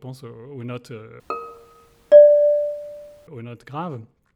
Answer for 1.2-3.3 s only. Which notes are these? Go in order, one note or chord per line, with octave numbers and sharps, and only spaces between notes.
A#4
D5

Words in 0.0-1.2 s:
pense, aux notes